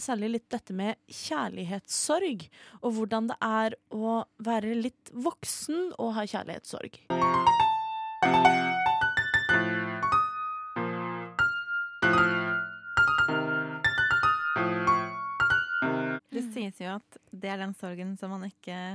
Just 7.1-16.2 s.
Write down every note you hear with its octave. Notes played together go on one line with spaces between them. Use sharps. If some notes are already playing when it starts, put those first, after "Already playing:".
Already playing: C3 F3 A#5
C#6
C6
A#5
A5
C3 F3 F#5
A5
F#5
A5
F#6
A6
A6
A2 F3 F#6
C#6
D#6
A#2 F3
F6
A2 F3 F#6
D#6
F6
F6
D#6
F6
C3 D#3
A6
F#6
F6
D#6
A2 F3
C#6
F6
F#6
C3 D#3